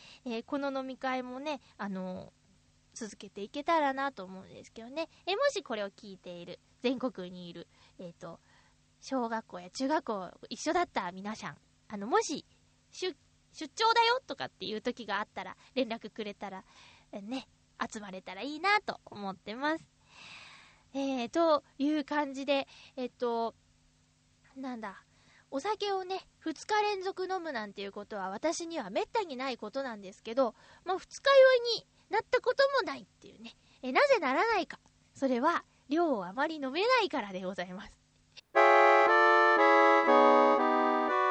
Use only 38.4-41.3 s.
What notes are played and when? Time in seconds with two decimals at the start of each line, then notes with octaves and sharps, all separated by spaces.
38.55 F4 G#4 C#5 E5 G5
39.06 F4 A4 D5
39.57 E4 G#4 C#5 E5
40.07 B3 D#4 G#4 C#5
40.57 B3 D#4 G4
41.08 F#4 B4 D5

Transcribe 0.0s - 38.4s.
えー、この飲み会もね、あの、続けていけたらなと思うんですけどね。えー、もしこれを聞いている、全国にいる、えっ、と、小学校や中学校一緒だった皆さん、あの、もし、出、出張だよとかっていう時があったら、連絡くれたら、ね、集まれたらいいなと思ってます。えー、という感じで、えっと、なんだ、お酒をね、二日連続飲むなんていうことは私には滅多にないことなんですけど、まあ、二日酔いになったこともないっていうね。え、なぜならないか。それは、量をあまり飲めないからでございます。